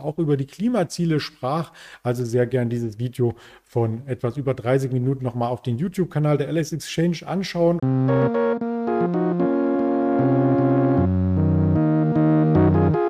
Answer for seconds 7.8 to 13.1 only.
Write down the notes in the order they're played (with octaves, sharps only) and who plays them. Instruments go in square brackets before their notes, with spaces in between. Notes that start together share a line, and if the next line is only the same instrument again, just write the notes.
[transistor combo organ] C3
A#4 C#5
A#3
A#4 C#5
A#3
F4 G#4
F3
D#4 F#4
A#3 C#4 F4
A#3
C3
C3
F#2
D#3
A#3 D#4
D#3 D#4
F#2 D#4 F#4
F4 G#4
F4 G#4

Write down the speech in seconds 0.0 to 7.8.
auch über die Klimaziele sprach. Also sehr gern dieses Video von etwas über 30 Minuten nochmal auf den YouTube-Kanal der LS Exchange anschauen.